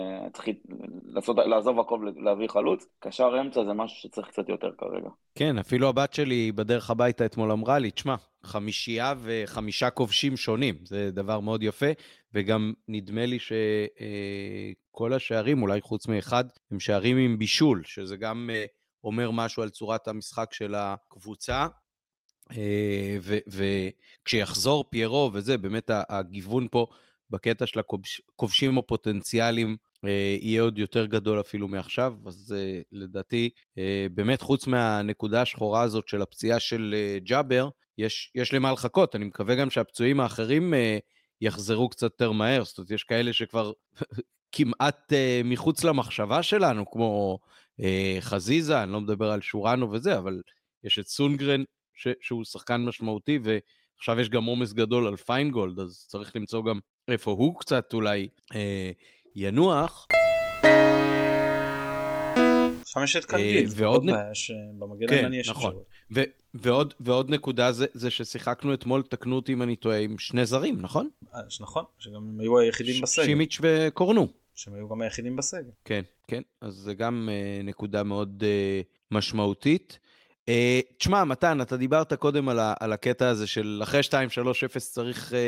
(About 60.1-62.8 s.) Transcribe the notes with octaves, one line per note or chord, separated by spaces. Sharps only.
E5 C7
C#3 D#4 D#5 A#6 B6
B3 E4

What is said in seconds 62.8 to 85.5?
שם את קנדיל, ועוד שבמגן כן, הימני יש נכון. ו- ועוד, ועוד נקודה זה, זה ששיחקנו אתמול, תקנו אותי אם אני טועה, עם שני זרים, נכון? אה, נכון, שגם הם היו היחידים בסגל. שימיץ' וקורנו. שהם היו גם היחידים בסגל. כן, כן, אז זה גם uh, נקודה מאוד uh, משמעותית. Uh, תשמע, מתן, אתה דיברת קודם על, ה, על הקטע הזה של אחרי 2-3-0 צריך uh,